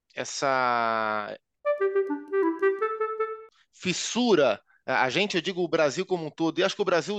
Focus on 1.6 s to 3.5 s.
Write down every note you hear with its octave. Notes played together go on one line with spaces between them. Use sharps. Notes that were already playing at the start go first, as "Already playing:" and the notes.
D5
G4
G4
D4
G4
E4
G4
A4
A4
A4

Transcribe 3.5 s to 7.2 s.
fissura a gente, eu digo o Brasil como um todo, e acho que o Brasil,